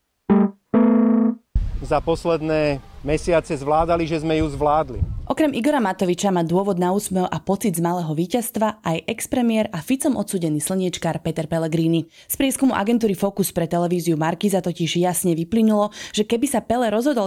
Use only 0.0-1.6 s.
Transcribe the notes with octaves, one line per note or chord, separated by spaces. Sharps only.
G3 A3
A3 B3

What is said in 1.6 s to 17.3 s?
za posledné mesiace zvládali, že sme ju zvládli. Okrem Igora Matoviča má dôvod na úsmev a pocit z malého víťazstva aj expremiér a Ficom odsudený slniečkár Peter Pellegrini. Z prieskumu agentúry Focus pre televíziu Markiza totiž jasne vyplynulo, že keby sa Pele rozhodol